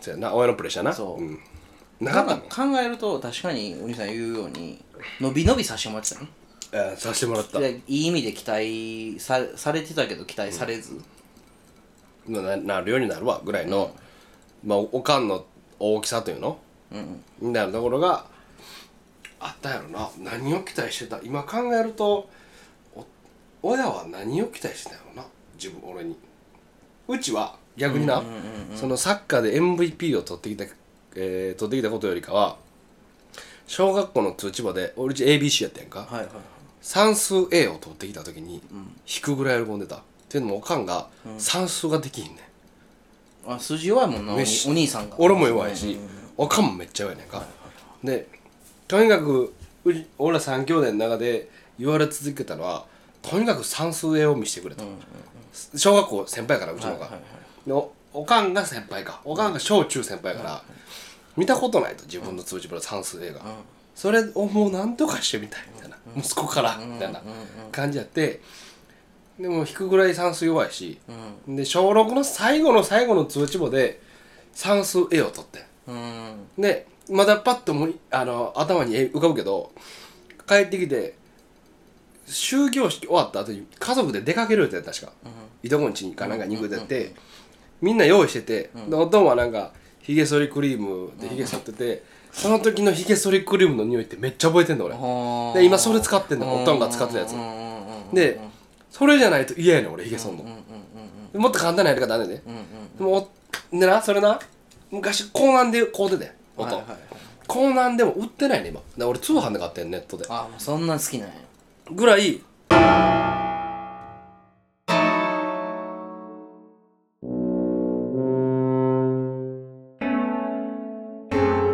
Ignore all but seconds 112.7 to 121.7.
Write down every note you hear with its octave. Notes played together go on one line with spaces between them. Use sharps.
B1 E4 A5 E6 F6
F#3 A3 D#4 E4 F#4 A4
B1
C3
A3 B3 C#4
F#2 A3 C4 C#4 G#4 A4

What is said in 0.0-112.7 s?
そうやな。親のプレッシャーな。そうんなんか考えると確かにお兄さん言うように伸び伸びさせてもらってたの？のさせてもらった。でいい意味で期待さされてたけど期待されず、ななるようになるわぐらいの、まあおかんの大きさというの？うんみたいなところがあったんやろな。何を期待してた？今考えるとお親は何を期待してたんやろな？自分俺に。うちは逆にな、そのサッカーで MVP を取ってきた、えー取ってきたことよりかは 小学校の通知簿で俺うち ABC やったやんか、はいはい 算数 A を取ってきた時に、引くぐらい喜んでた。っていうのもおかんが算数ができひんねん。あ筋弱いもんなお兄さんが。俺も弱いし、おかんもめっちゃ弱いねんか、でとにかく 俺ら3兄弟の中で言われ続けたのは とにかく算数 A を見せてくれと、小学校先輩やからうちのが、はいはいはいでおおかんが先輩か。おかんが小中先輩やから、見たことないと自分の通知簿で算数 A が、それをもうなんとかしてみたいみたいな、息子からみたいな感じやって。でも引くぐらい算数弱いし、で小6の最後の最後の通知簿で 算数 A を取ってん。うん。でまだパッともうあの頭に浮かぶけど帰ってきて終業式終わった後に家族で出かけるって確か、いとこんちかなんかに行くってみんな用意してて、でおとんはなんかひげ剃りクリームでひげ剃ってて、その時のひげ剃りクリームの匂いってめっちゃ覚えてんの俺、はで今それ使ってんのおとんが使ってたやつ、でそれじゃないと嫌やねん俺ひげ剃んの、もっと簡単なやり方あるねんで、でもおでなそれな昔港南で買うてておとん、はいはい。はい港南でも売ってないね今。俺通販で買ってんネットで。あもうそんな好きなんや。ぐらい